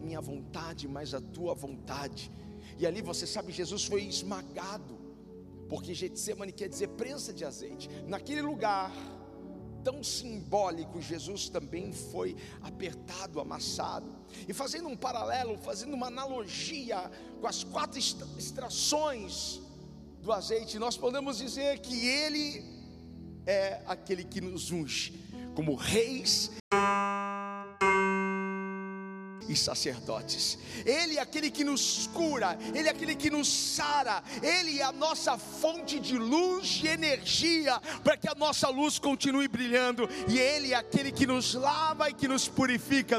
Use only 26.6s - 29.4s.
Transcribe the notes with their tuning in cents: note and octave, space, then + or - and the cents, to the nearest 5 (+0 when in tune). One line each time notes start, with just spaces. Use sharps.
G3 +35
G3 -30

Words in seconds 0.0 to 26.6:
a minha vontade, mas a tua vontade. E ali você sabe, Jesus foi esmagado, porque Getsemane quer dizer prensa de azeite. Naquele lugar, tão simbólico, Jesus também foi apertado, amassado. E fazendo um paralelo, fazendo uma analogia com as quatro extrações do azeite, nós podemos dizer que ele é aquele que nos unge como reis